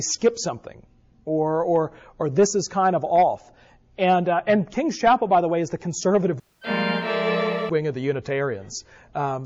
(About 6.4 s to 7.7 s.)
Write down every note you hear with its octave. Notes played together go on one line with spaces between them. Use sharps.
F3 G3 G#3 A#3 F5 G6
F3 G#3 A4 A#4 D5 E5